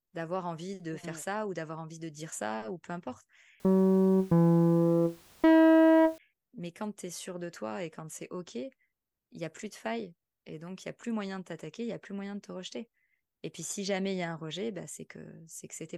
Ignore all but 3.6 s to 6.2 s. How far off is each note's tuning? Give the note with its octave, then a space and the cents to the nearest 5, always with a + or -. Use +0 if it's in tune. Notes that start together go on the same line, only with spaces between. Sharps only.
F#3 +45
E3 +35
E4 -40